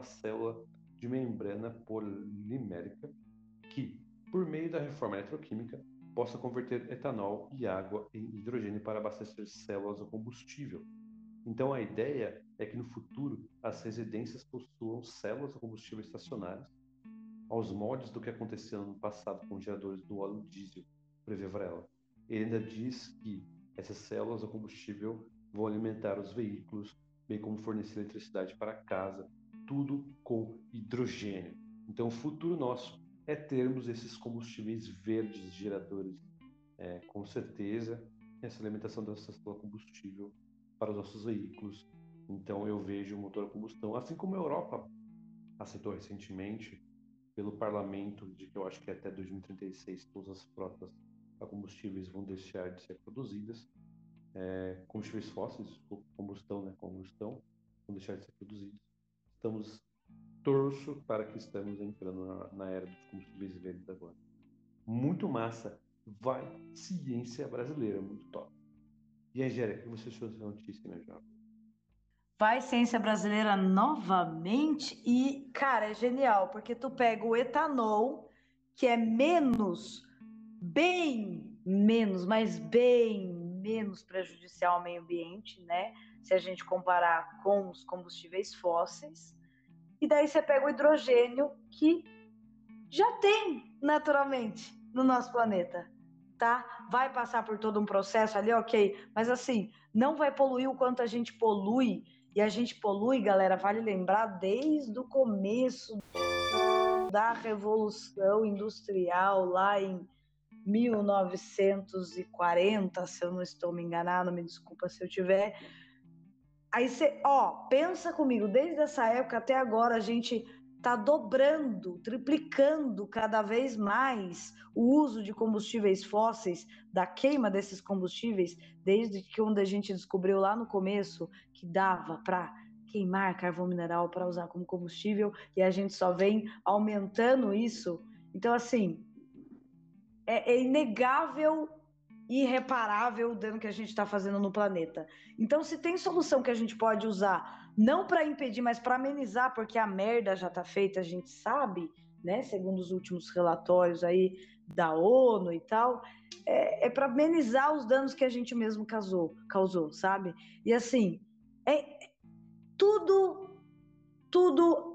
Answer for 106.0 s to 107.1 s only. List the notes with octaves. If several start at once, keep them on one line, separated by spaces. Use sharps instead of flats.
F2 D6 A6
A3 F#4